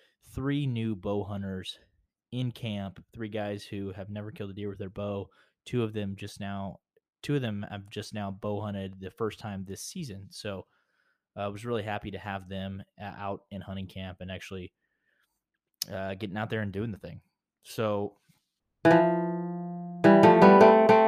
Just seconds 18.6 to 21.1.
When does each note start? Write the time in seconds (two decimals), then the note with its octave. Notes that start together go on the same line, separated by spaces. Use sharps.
18.85 E3
18.91 F3
20.04 E3 G3
20.23 F3 A3
20.42 G3 B3
20.60 A3 C4
20.89 A3 C4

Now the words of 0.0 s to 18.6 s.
three new bow hunters in camp, three guys who have never killed a deer with their bow. Two of them just now, two of them have just now bow hunted the first time this season. So uh, I was really happy to have them out in hunting camp and actually uh, getting out there and doing the thing. So